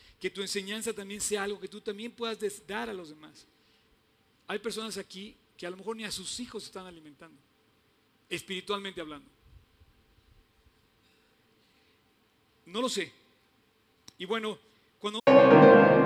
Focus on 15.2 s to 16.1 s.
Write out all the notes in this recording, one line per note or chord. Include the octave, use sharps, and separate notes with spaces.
C2 C#5
C5
C3 D#3 A#3 F4 A#4
C5
C2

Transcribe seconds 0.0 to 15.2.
que tu enseñanza también sea algo que tú también puedas dar a los demás. Hay personas aquí que a lo mejor ni a sus hijos están alimentando, espiritualmente hablando. No lo sé. Y bueno, cuando